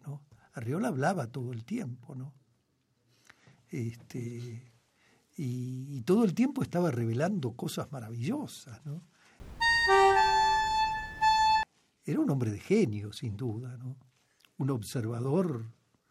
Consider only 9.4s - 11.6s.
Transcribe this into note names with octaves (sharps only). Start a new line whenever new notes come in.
A#5
G4
A5
A5